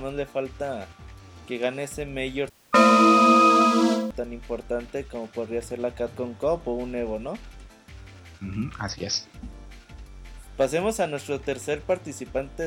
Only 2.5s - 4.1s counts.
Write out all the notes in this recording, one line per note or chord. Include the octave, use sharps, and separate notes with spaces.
A3 A#3 E4 C5 D#6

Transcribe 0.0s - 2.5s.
más le falta que gane ese mayor